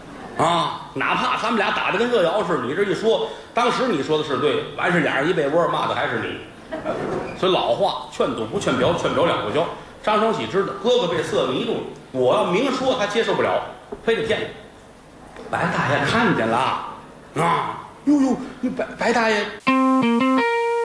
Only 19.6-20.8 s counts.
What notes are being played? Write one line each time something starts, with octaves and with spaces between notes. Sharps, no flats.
C4
A#3
C4
A#4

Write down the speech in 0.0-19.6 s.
啊，哪怕他们俩打的跟热窑似的，你这一说，当时你说的是对，完事俩人一被窝，骂的还是你。所以老话，劝赌不劝嫖，劝嫖两不交。张双喜知道哥哥被色迷住了，我要明说他接受不了，非得骗。白大爷看见了，啊，呦呦，你白白大爷